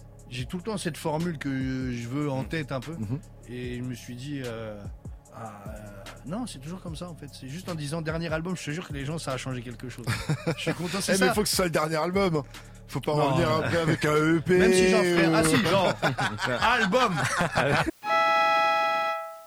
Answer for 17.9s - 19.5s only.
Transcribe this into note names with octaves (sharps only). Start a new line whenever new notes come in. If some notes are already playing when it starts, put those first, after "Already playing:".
E5 G#5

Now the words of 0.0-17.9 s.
J'ai tout le temps cette formule que je veux en tête un peu. Et je me suis dit, euh, ah, euh, non, c'est toujours comme ça en fait. C'est juste en disant dernier album, je te jure que les gens, ça a changé quelque chose. je suis content, c'est Eh, mais ça. faut que ce soit le dernier album. Faut pas Non. revenir après avec un EP. Même si j'en ferais. Ah si, ou- genre, album